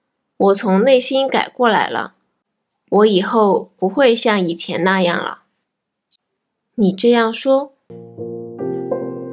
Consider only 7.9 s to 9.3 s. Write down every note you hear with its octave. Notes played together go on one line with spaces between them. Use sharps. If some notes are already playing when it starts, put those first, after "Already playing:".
Already playing: A#2 F3 A#3
A#2 F3 A#3
C3 F3 A#3 G4
C5
C3 F3 A#3 A#4